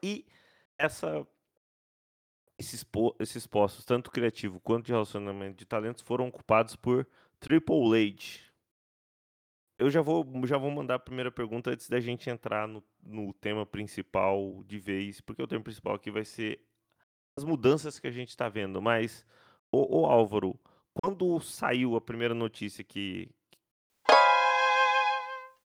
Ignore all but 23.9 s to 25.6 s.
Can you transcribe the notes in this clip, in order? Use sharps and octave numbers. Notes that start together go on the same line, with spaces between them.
C5 C#5 D#5 F5 G#5 B5